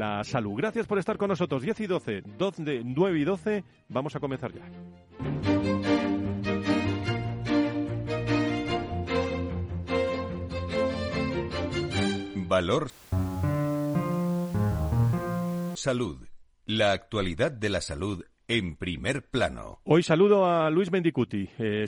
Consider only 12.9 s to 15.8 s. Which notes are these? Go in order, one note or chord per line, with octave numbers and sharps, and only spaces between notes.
F#2
D3
F3
G#2
D#2
A#2
F3